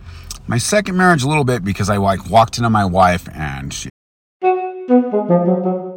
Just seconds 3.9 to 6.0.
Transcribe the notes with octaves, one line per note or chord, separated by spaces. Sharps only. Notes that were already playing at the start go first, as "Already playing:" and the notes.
F#4
B3
G#3
F3
F#3
F#3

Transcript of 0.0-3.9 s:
My second marriage, a little bit because I like walked into my wife and she